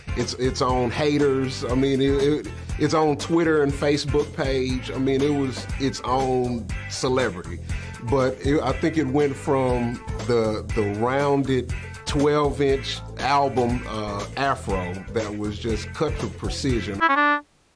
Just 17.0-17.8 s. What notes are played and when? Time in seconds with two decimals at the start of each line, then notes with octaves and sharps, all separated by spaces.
17.02 E4
17.09 C#4
17.16 D4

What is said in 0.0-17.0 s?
its its own haters. I mean, it, it, its own Twitter and Facebook page. I mean, it was its own celebrity. But it, I think it went from the the rounded 12 inch album uh, afro that was just cut to precision.